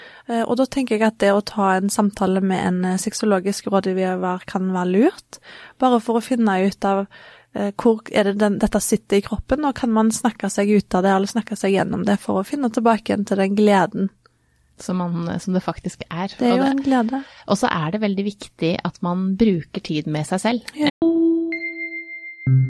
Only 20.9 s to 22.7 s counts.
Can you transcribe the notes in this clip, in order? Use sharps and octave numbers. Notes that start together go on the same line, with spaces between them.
E4
C7
C3